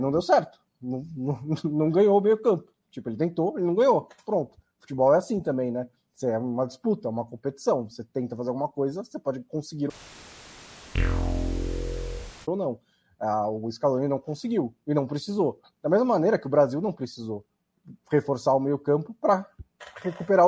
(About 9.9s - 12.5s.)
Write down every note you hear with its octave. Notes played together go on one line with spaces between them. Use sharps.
F1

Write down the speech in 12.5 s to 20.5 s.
ou não. Ah, o Scaloni não conseguiu e não precisou. Da mesma maneira que o Brasil não precisou reforçar o meio campo para recuperar